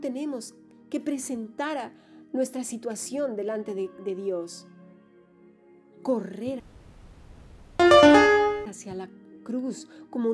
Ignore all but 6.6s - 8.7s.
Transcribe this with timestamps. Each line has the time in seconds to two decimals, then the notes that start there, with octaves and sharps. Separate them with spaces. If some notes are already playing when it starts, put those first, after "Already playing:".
7.79 F4
7.91 D5
8.03 D4
8.14 G#4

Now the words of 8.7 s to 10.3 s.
hacia la cruz como